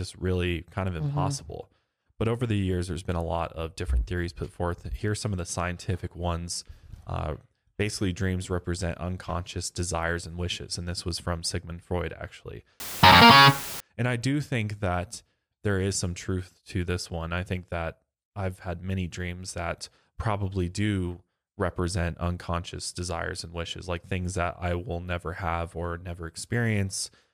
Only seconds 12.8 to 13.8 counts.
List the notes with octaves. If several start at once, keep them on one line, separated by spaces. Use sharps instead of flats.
F#2
F2
A#3
C#3